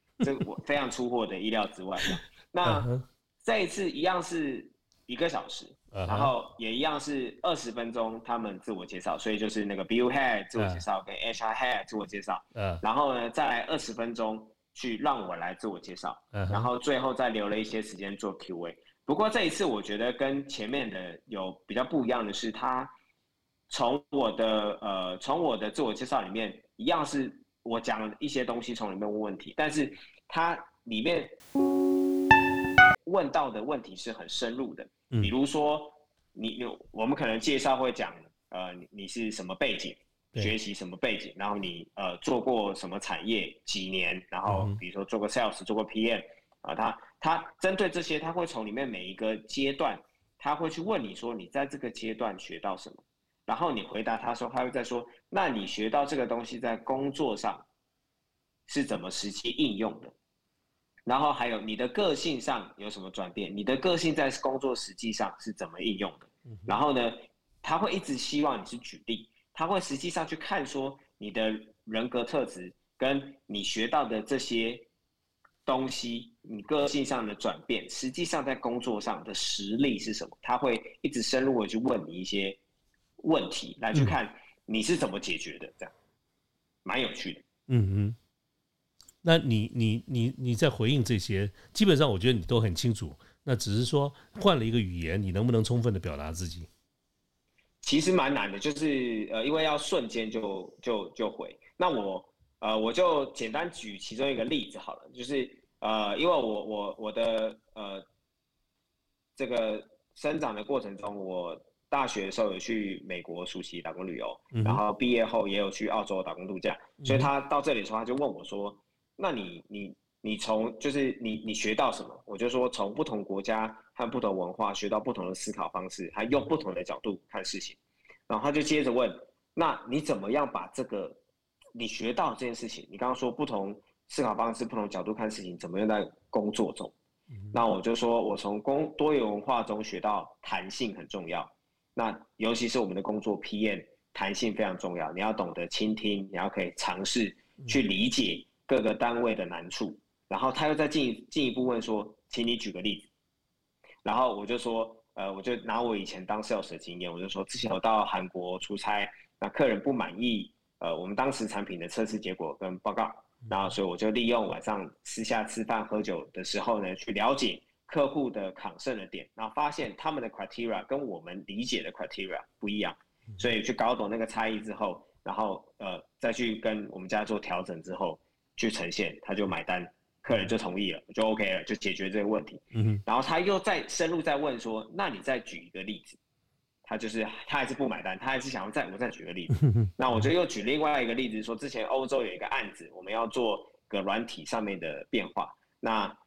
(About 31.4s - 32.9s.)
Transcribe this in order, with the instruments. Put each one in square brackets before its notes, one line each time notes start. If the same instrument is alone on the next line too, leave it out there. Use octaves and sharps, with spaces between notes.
[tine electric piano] C#4 F#4
[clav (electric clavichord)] A5
[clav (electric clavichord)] F#5 [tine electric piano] D#6 C7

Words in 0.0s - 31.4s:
这我非常出乎我的意料之外。那这一次一样是 一个小时，然后也一样是二十分钟，他们自我介绍，所以就是那个 Bill Head 自我介绍跟 HR Head 自我介绍，然后呢再来二十分钟去让我来自我介绍，然后最后再留了一些时间做 Q&A。不过这一次我觉得跟前面的有比较不一样的是，他从我的呃从我的自我介绍里面一样是我讲一些东西从里面问问题，但是他里面。